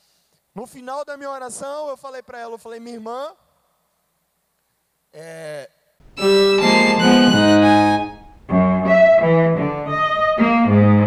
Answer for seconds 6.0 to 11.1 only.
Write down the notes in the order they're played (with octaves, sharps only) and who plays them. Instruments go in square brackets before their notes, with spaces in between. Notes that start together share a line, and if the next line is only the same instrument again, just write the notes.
[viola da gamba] G3 [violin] E6
[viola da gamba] F3 G#3 A#3 [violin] A5 C7
[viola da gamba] F3 G#3 B3 [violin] F#6
[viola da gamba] G#2 D#4
[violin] G#5
[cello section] F#2
E5
E3
D3
D#5
A#3
G#2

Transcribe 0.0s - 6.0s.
No final da minha oração, eu falei para ela, eu falei, minha irmã, é,